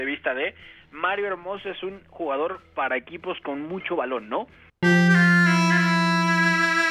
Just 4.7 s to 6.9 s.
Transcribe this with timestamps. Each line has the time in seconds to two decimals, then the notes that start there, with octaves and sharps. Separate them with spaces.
4.83 F3 G4
5.09 G4
5.15 F4
5.46 E4
5.71 F4
5.77 E4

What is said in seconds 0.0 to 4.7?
vista de Mario Hermoso es un jugador para equipos con mucho balón, ¿no?